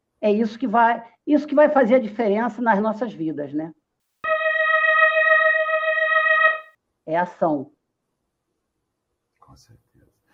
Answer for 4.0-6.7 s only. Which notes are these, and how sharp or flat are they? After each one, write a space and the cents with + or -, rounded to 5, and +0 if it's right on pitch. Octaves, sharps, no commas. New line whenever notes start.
D#5 +25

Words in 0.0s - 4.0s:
é isso que vai, isso que vai fazer a diferença nas nossas vidas, né?